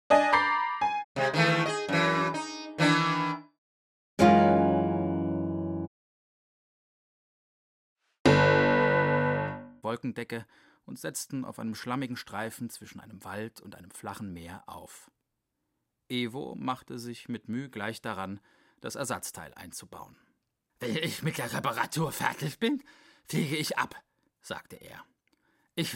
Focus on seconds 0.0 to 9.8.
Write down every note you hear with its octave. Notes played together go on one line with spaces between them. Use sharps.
D4 D#5 G#5
A#5 B5 D6 G6 A6 C7
G#5
C3 G#3
D#3 E3 A3
G#4 D#5
F#2 E3
D#4
D#3 E3 D4
F#2 E3 G#3 C#4 D#4 F4
G1 B4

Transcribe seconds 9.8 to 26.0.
Wolkendecke und setzten auf einem schlammigen Streifen zwischen einem Wald und einem flachen Meer auf. Evo machte sich mit Mühe gleich daran, das Ersatzteil einzubauen. Wenn ich mit der Reparatur fertig bin, fliege ich ab, sagte er. Ich